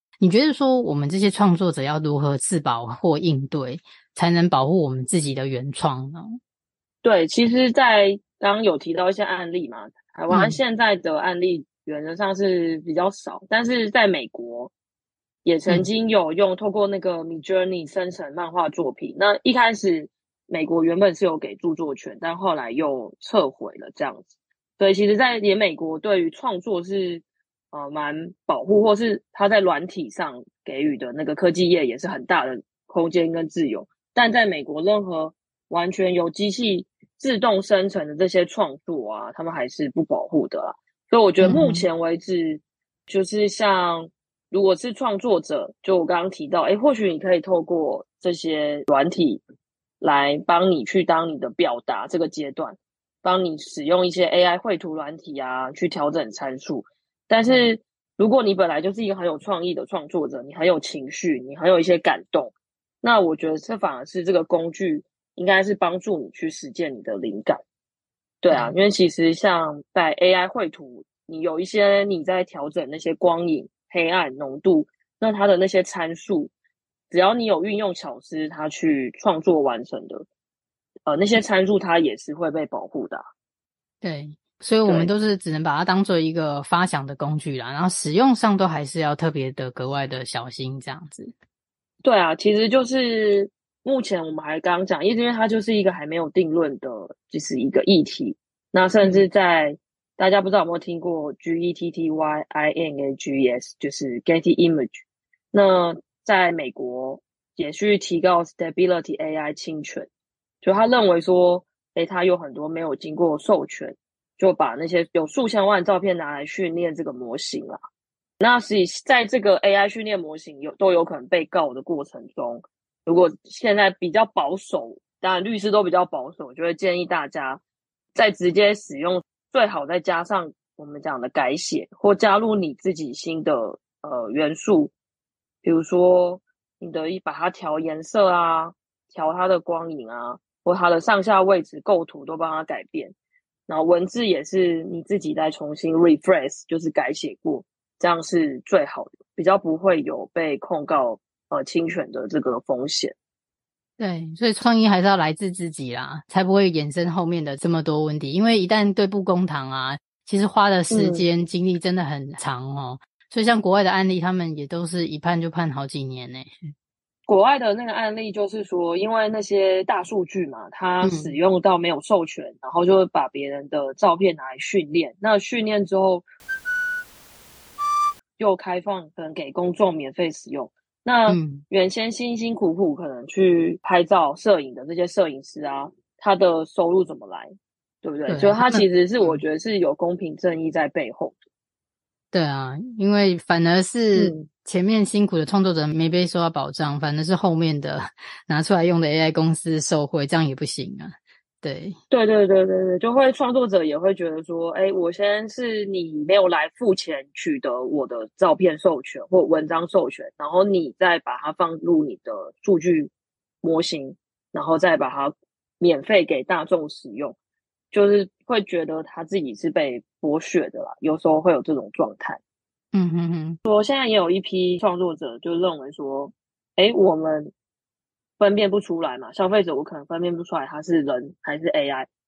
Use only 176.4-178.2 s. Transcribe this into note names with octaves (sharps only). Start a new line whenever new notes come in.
G6
F#6
D6